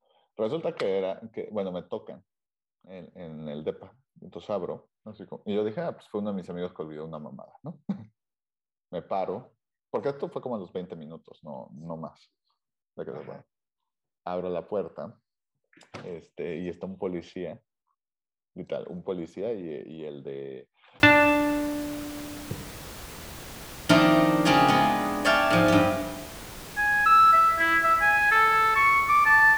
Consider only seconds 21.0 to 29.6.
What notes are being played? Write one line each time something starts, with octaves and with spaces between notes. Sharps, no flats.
D4 A5
D#3 F3 A#3 C4 D4 E4
C#3 C4 D4 F4 G#4
G#3 B3
C#5 D5 E5 F5 G5 A5
G#2 F3
G2 G4
G#5
E6
E5
E4
E5
G#5
A4
C#6
D6
A5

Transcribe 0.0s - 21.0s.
resulta que era, que, bueno, me tocan en, en, el DEPA. Entonces abro, así como, y yo dije, ah, pues fue uno de mis amigos que olvidó una mamada, ¿no? me paro, porque esto fue como a los 20 minutos, no, no más. De que, bueno, abro la puerta este, y está un policía, literal, un policía y, y, el de,